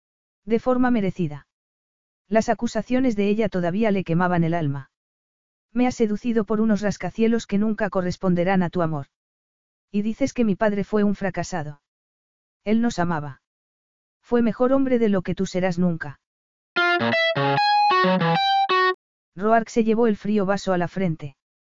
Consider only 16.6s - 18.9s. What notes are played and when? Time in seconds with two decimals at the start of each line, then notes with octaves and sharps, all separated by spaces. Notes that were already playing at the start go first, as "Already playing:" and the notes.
16.77 F4
17.00 A#2
17.13 E5
17.36 C#3
17.57 G#5
17.91 F#4
18.04 F#3
18.21 E3
18.36 G5
18.70 F#4